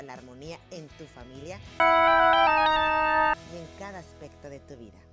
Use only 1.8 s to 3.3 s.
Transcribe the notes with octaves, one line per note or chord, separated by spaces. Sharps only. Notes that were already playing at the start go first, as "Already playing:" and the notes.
Already playing: E4 F#5
G5
F#5
G5
D#4 A5
G#5
A#5
A5